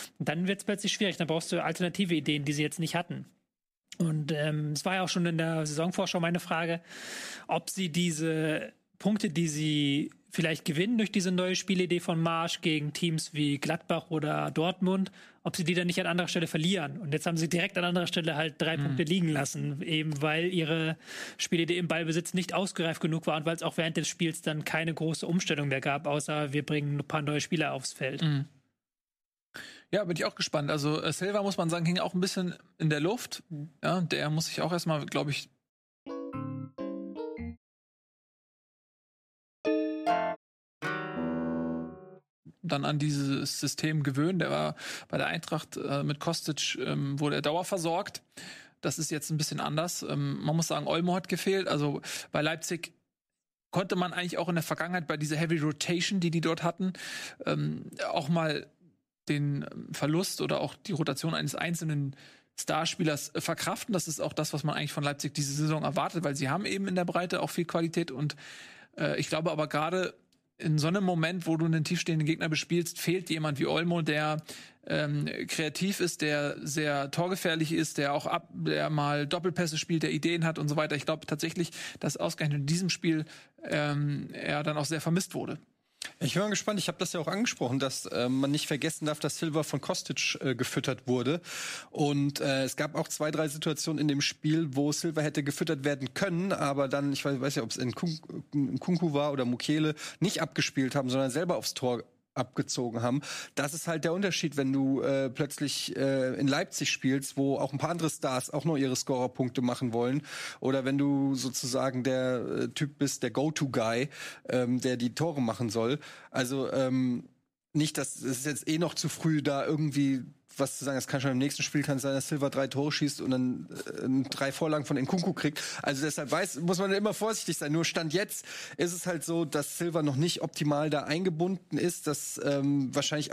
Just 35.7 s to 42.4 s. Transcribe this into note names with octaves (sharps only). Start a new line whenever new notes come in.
C#4 E4 B4 C#5
A2 D3 C4 C6 E6
G3 C#4 E4 C5
D#4 A4 A#4
E2 A#3 C7
D#4 A4 D#5
F2 A3 F5
D#3 F#3 G3
E2